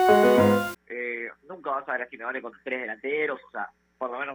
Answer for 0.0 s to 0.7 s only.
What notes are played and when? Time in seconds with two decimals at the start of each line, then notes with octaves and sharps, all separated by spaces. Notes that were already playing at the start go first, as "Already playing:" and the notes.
Already playing: F#4 F#5
0.08 G#3
0.23 B3
0.38 G#2 F4 F5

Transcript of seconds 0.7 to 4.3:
Eh, nunca vas a ver a Simeone con tres delanteros, o sea, por lo menos